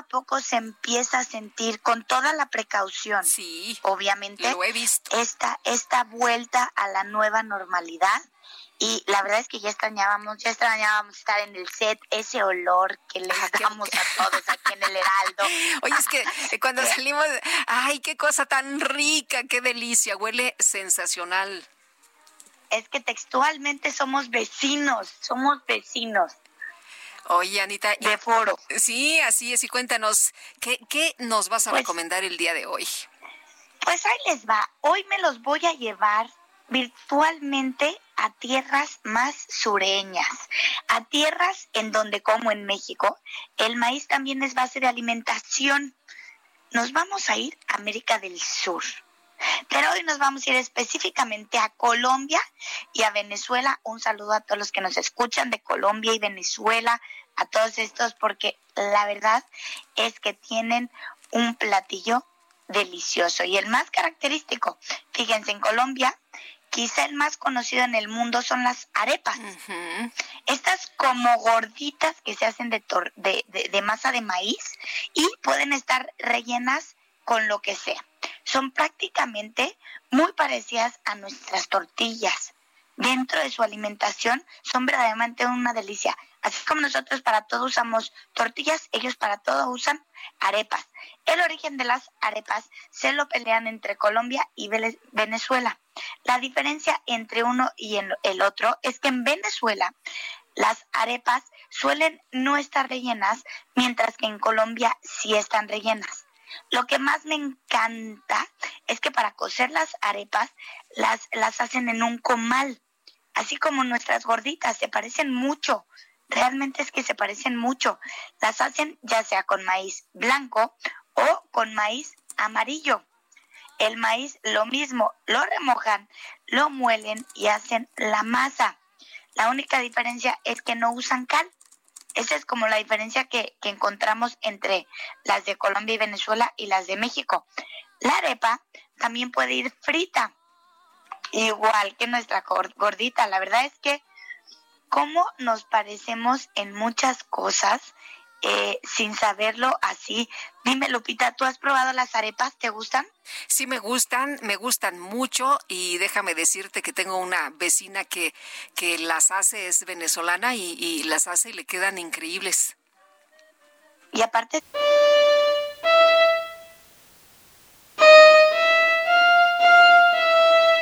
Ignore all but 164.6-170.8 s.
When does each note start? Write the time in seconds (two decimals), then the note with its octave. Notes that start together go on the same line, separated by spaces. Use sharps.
164.77 D5
165.85 E5
167.99 D#5
168.53 E5
169.06 F5
169.60 F5
170.14 E5